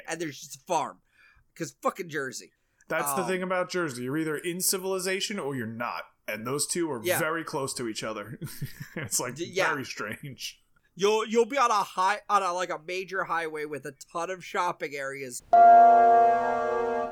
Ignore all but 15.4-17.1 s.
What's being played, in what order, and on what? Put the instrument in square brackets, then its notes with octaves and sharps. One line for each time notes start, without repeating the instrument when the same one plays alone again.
[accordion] B2 A#3 [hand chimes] F5